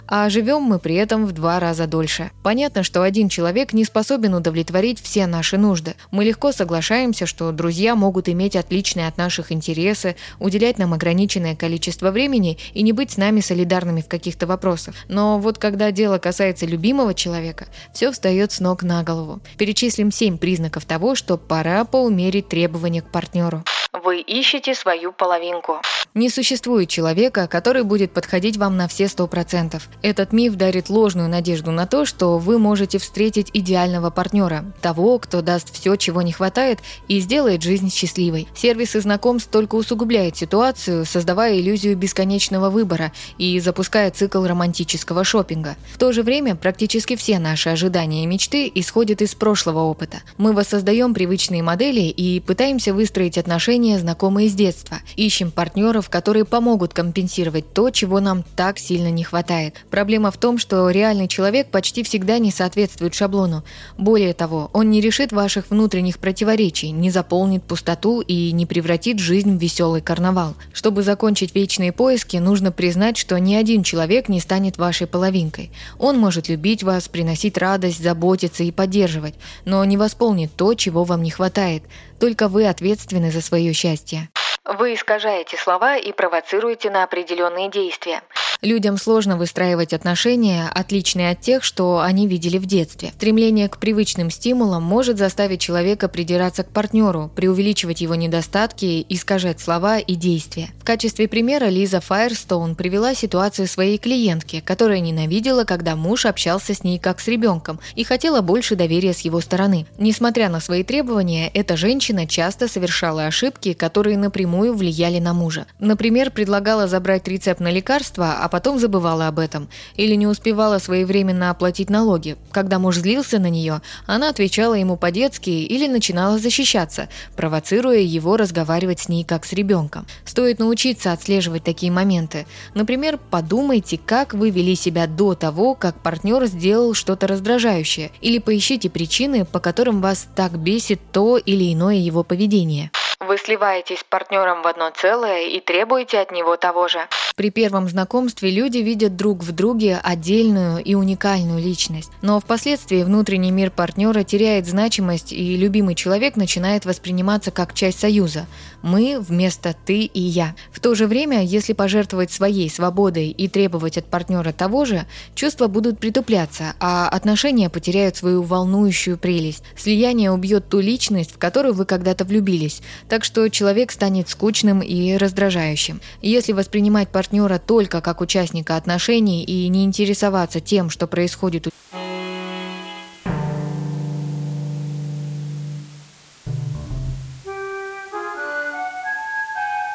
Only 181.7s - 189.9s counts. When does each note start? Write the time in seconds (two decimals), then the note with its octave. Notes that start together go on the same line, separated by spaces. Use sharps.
181.93 F#3 E4 G#4
183.26 D3 F3 G3
186.46 B2 D3
186.75 D2
186.90 D#1 C3
187.44 G4
188.12 F4 G#4
188.36 D4 F#6
188.74 F#5
189.05 A5 G#6
189.55 F#5 G#5 A5 G6